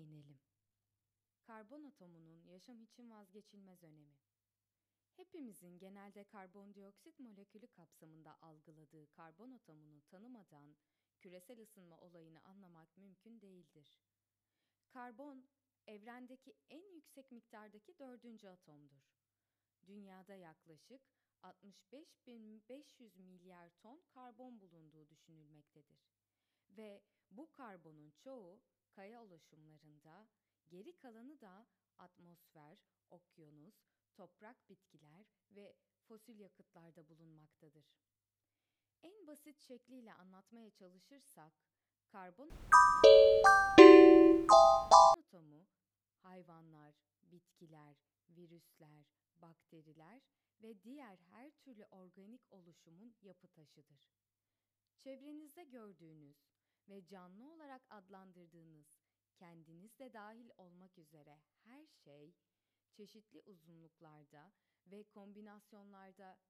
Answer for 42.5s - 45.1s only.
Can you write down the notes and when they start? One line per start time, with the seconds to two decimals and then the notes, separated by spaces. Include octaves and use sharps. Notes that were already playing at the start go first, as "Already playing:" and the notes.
42.72 B5 D6 D#6 G6
43.04 A4 C#5 D#5
43.44 G5 D6 G6
43.78 E4 F#4 G4 D5 F#5 C6
44.49 E5 G5 G#5 C6 D#6
44.91 E5 G5 G#5 B5 C6 D6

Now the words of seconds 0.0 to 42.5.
inelim. Karbon atomunun yaşam için vazgeçilmez önemi. Hepimizin genelde karbondioksit molekülü kapsamında algıladığı karbon atomunu tanımadan küresel ısınma olayını anlamak mümkün değildir. Karbon, evrendeki en yüksek miktardaki dördüncü atomdur. Dünyada yaklaşık 65.500 milyar ton karbon bulunduğu düşünülmektedir. Ve bu karbonun çoğu kaya oluşumlarında, Geri kalanı da atmosfer, okyanus, toprak bitkiler ve fosil yakıtlarda bulunmaktadır. En basit şekliyle anlatmaya çalışırsak, karbon